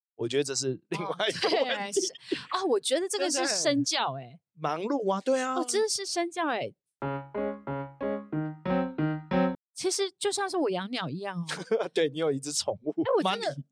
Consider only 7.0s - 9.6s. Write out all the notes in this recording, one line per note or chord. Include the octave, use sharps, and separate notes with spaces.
C#3
G#3 C#4
C#3
G#3 C#4
D#3
F#3 C4
D#3
F#3 C4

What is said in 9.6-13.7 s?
其实就像是我养鸟一样哦， 对，你有一只宠物，哎，我真的，